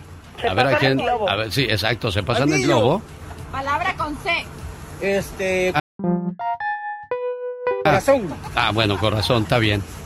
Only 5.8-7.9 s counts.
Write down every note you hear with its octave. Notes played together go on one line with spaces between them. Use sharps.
F3 G3
F5 A#5
G#5 A6
B4
G4 B4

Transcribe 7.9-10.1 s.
corazón. Ah, bueno, corazón, está bien.